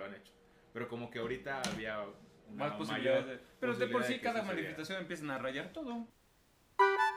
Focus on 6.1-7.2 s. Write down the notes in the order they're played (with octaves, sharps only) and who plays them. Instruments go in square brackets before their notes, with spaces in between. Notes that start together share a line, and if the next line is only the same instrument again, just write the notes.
[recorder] G4 [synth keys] B5 F#6
[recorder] A5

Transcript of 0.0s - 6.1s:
han hecho. Pero como que ahorita había Más posibilidades. de- Pero de por sí cada manifestación empiezan a rayar todo.